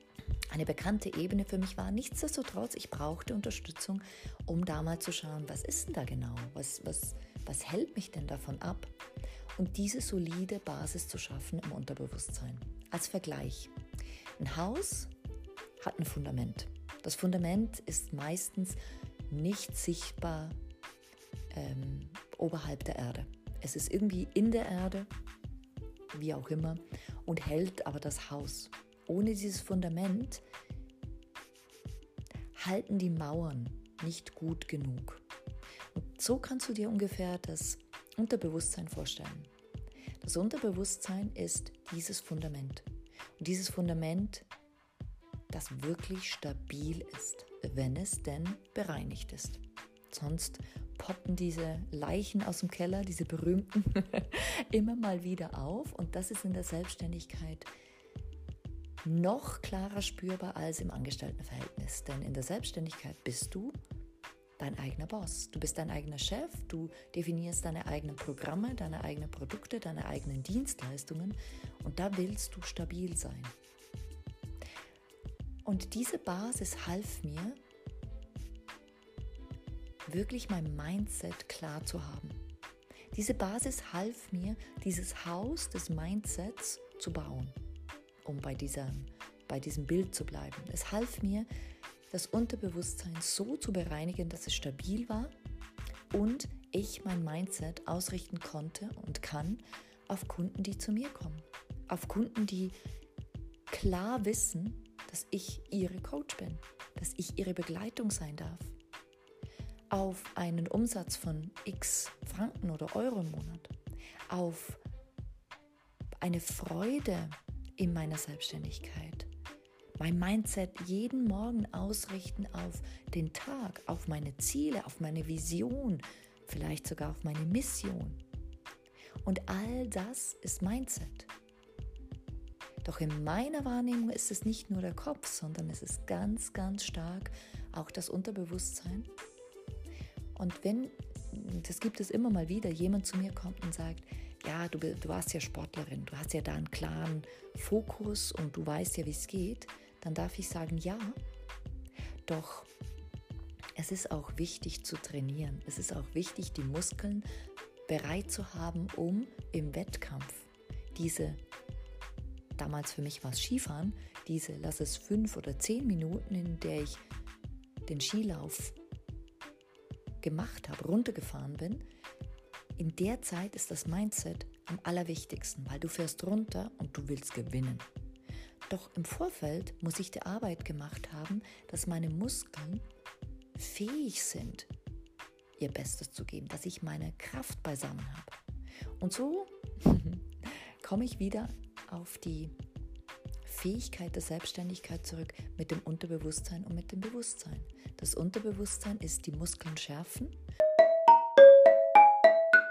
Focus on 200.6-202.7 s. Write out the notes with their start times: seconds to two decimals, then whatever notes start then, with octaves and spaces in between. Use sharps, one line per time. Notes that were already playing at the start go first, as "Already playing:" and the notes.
Already playing: D#5
200.79 E5
201.08 A#5
201.38 C#5
201.66 E5
201.95 G#5
202.24 E5
202.53 F#6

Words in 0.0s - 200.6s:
eine bekannte Ebene für mich war. Nichtsdestotrotz, ich brauchte Unterstützung, um da mal zu schauen, was ist denn da genau? Was, was, was hält mich denn davon ab? Und diese solide Basis zu schaffen im Unterbewusstsein. Als Vergleich. Ein Haus hat ein Fundament. Das Fundament ist meistens nicht sichtbar ähm, oberhalb der Erde. Es ist irgendwie in der Erde, wie auch immer, und hält aber das Haus. Ohne dieses Fundament halten die Mauern nicht gut genug. Und so kannst du dir ungefähr das Unterbewusstsein vorstellen. Das Unterbewusstsein ist dieses Fundament. Und dieses Fundament, das wirklich stabil ist, wenn es denn bereinigt ist. Sonst poppen diese Leichen aus dem Keller, diese berühmten, immer mal wieder auf. Und das ist in der Selbstständigkeit noch klarer spürbar als im Angestelltenverhältnis. Denn in der Selbstständigkeit bist du dein eigener Boss. Du bist dein eigener Chef, du definierst deine eigenen Programme, deine eigenen Produkte, deine eigenen Dienstleistungen und da willst du stabil sein. Und diese Basis half mir, wirklich mein Mindset klar zu haben. Diese Basis half mir, dieses Haus des Mindsets zu bauen, um bei, dieser, bei diesem Bild zu bleiben. Es half mir, das Unterbewusstsein so zu bereinigen, dass es stabil war und ich mein Mindset ausrichten konnte und kann auf Kunden, die zu mir kommen. Auf Kunden, die klar wissen, dass ich ihre Coach bin, dass ich ihre Begleitung sein darf. Auf einen Umsatz von x Franken oder Euro im Monat. Auf eine Freude in meiner Selbstständigkeit mein Mindset jeden Morgen ausrichten auf den Tag, auf meine Ziele, auf meine Vision, vielleicht sogar auf meine Mission. Und all das ist Mindset. Doch in meiner Wahrnehmung ist es nicht nur der Kopf, sondern es ist ganz, ganz stark auch das Unterbewusstsein. Und wenn, das gibt es immer mal wieder, jemand zu mir kommt und sagt, ja, du, du warst ja Sportlerin, du hast ja da einen klaren Fokus und du weißt ja, wie es geht, dann darf ich sagen, ja. Doch es ist auch wichtig zu trainieren. Es ist auch wichtig, die Muskeln bereit zu haben, um im Wettkampf diese, damals für mich war es Skifahren, diese, lass es fünf oder zehn Minuten, in der ich den Skilauf gemacht habe, runtergefahren bin, in der Zeit ist das Mindset am allerwichtigsten, weil du fährst runter und du willst gewinnen. Doch im Vorfeld muss ich die Arbeit gemacht haben, dass meine Muskeln fähig sind, ihr Bestes zu geben, dass ich meine Kraft beisammen habe. Und so komme ich wieder auf die Fähigkeit der Selbstständigkeit zurück mit dem Unterbewusstsein und mit dem Bewusstsein. Das Unterbewusstsein ist die Muskeln schärfen